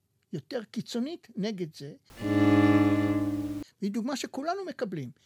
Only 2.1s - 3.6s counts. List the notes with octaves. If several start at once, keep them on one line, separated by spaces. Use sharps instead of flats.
G#2 D4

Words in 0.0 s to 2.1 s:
יותר קיצונית נגד זה,